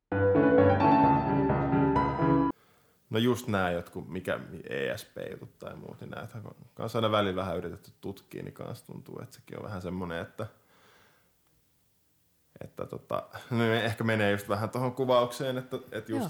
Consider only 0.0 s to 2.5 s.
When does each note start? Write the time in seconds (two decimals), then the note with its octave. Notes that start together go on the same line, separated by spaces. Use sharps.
0.12 G2 B4
0.35 D3 A3 C#4
0.43 B4
0.58 G2 C#5
0.69 G5
0.80 D3 A3 C#4 A5
0.92 A5
1.03 C#2 A5
1.27 C#3 G3
1.49 C#2
1.72 C#3 G3
1.95 C#2 B5
2.19 C#3 E3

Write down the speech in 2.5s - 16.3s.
no just nämä jotkut, mikä ESP-jutut tai muut, niin näitä kanssa aina välillä vähän yritetty tutkia, niin kanssa tuntuu, että sekin on vähän semmoinen, että että tota, no ehkä menee just vähän tuohon kuvaukseen, että, että just Joo.